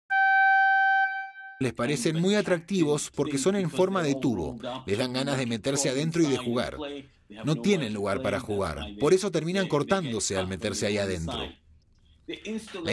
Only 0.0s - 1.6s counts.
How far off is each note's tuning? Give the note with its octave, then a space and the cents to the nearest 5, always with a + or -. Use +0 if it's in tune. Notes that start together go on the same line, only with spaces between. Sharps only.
G5 -20